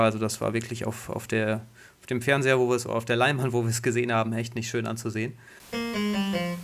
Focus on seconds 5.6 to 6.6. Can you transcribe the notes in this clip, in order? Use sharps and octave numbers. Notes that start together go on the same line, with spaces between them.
A#3
G#3
G3
F3